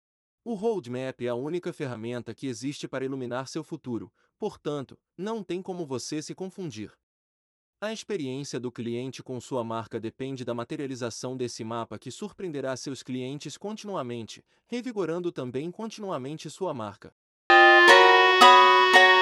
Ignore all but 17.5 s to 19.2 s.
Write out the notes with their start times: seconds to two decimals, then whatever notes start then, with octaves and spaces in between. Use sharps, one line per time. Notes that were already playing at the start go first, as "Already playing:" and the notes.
Already playing: F4 C5 D#5 G5
17.88 F#4 A#4 C#5 F#5 B5
18.41 C#5 F#5 B5 D#6
18.93 C#5 F#5 A#5